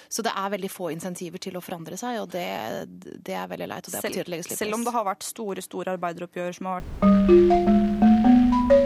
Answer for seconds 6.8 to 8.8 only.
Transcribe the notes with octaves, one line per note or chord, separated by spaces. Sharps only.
G3
F4
F5
G#3
A3
B3
B5
C#5